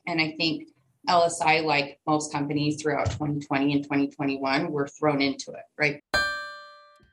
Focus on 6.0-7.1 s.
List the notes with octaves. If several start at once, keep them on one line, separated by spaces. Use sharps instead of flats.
D5 G6